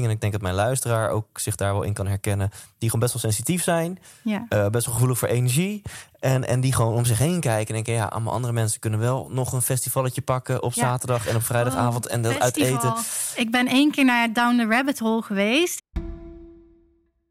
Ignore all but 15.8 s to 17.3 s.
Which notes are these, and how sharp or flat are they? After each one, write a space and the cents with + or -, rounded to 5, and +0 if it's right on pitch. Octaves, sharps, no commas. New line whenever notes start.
E4 +30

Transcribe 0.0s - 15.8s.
En ik denk dat mijn luisteraar ook zich daar wel in kan herkennen. Die gewoon best wel sensitief zijn. ja. uh, best wel gevoelig voor energie. En, en die gewoon om zich heen kijken en denken... ja, allemaal andere mensen kunnen wel nog een festivalletje pakken... op Ja. zaterdag en op vrijdagavond en dat uit eten. Ik ben één keer naar Down the Rabbit Hole geweest.